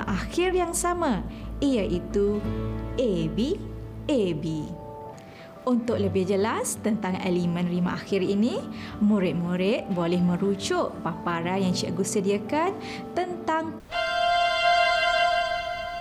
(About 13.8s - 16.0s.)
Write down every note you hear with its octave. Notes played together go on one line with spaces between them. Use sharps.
E5 F5 C6 G6